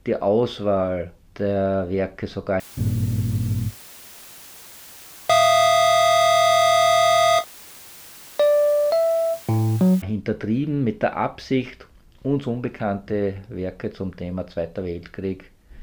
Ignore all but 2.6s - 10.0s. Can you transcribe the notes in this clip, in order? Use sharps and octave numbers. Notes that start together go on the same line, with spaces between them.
G#1 G2 A#2
E5 F5 D#6
D5
E5
A2
F#3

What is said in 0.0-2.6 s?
die Auswahl der Werke sogar